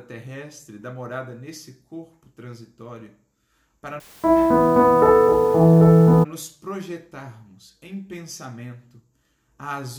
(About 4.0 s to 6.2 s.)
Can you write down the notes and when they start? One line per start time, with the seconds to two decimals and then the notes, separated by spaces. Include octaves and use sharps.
4.24 E4
4.50 B3
4.76 B3
5.02 A4
5.28 A4
5.54 E3
5.81 A4
6.07 B3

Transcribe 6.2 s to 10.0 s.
nos projetarmos em pensamento às